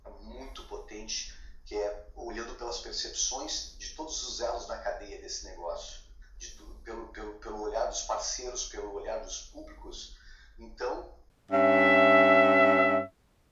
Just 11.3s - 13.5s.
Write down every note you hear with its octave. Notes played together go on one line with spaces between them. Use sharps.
G2 C#4 E5